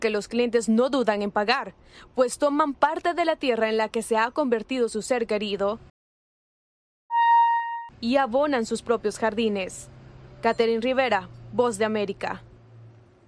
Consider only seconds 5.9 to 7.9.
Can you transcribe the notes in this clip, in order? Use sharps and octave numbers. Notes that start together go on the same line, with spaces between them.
A#5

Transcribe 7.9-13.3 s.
y abonan sus propios jardines. Catherine Rivera, Voz de América.